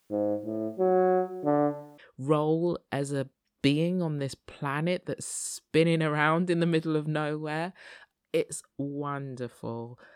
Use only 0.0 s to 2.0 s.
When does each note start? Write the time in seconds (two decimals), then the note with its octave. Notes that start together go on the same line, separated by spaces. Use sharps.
0.11 G#2
0.45 A2
0.78 F#3
1.44 D3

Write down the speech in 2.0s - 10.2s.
role as a being on this planet that's spinning around in the middle of nowhere. It's wonderful.